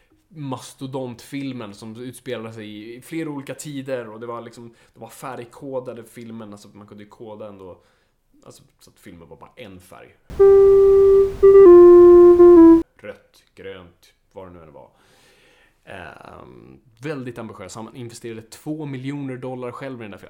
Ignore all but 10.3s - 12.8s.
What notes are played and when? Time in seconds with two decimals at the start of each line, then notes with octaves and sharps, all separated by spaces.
10.39 G4
11.42 G4
11.54 G4
11.66 F4
12.39 F4
12.56 E4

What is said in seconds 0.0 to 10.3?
mastodontfilmen som utspelade sig i flera olika tider och det var liksom, det var färgkodade filmen, alltså man kunde ju koda ändå, alltså så att filmen var bara en färg.